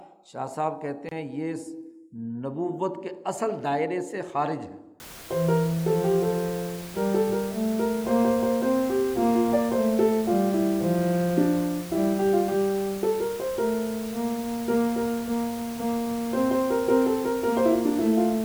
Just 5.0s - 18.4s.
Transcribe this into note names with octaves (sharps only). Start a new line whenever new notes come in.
E3 C5
A#4
F3 A4
G4
A4
G3 A#4
A4
A#4
A3
A#4
A#3 C5
C5
C5
C4 C5
G4
A#3 F4
F4
D5
A3 C5
A4
G3 F4
E4
F3
D4
G3 E4
G4
F4
G3 G4
A4
A#4
C5
A3 A#4
A#3
A#3 A#4
A#4
A#3
A#3
C4 C5
C5
A#4
C4 A#4
A4
A#4
A#3 A#4
C5
E4
F4
D4
A3 E4
F4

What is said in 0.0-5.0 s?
شاہ صاحب کہتے ہیں یہ نبوت کے اصل دائرے سے خارج ہے۔